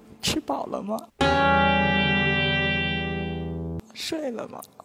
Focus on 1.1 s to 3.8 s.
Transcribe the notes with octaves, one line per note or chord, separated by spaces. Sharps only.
E2 D3 G3 C#4 G4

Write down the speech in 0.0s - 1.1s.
吃饱了吗？